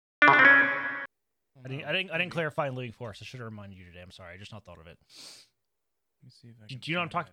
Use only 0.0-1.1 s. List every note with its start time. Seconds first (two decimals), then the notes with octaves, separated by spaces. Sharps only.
0.22 D4
0.28 C#3
0.33 D4
0.39 C4
0.45 C#4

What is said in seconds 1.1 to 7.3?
I didn't. I didn't. I didn't clarify in Living Force. I should have reminded you today. I'm sorry. I just not thought of it. Let me see if I Do, can do you know what I'm talking?